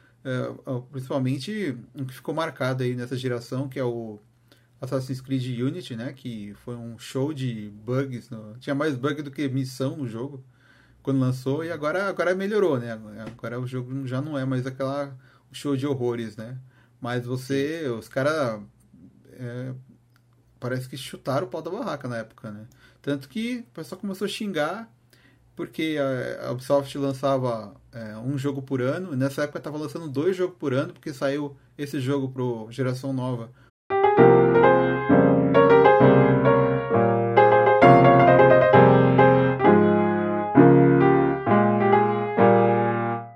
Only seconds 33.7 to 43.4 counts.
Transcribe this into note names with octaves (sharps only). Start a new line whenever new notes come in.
G4
G#4
C2 C3 F3 A#3 G4 A#4
A#4
G#4 C5
F2 C#3 G3 A#3
A#4 C#5
G4 A#4
G#4 C5
C#2 C3 G3 A#3
A#4 C#5
A#2 G3 A#3
G#4 C5
G#4 C5
G#4 C5
C#2 C3 F3 A#3 C#5 F5
C#5 F5
F5
C5 D#5
G#4 C5
C5 D#5
C5 D#5
F2 C3 G3 A#3 G#4 C5
G#4 C5
G4
G#2 F3 G#3 G#4
C#2 C#3 F3 A#3
G4
A#2 G#3
G4
G#4
A#2 G3 A#3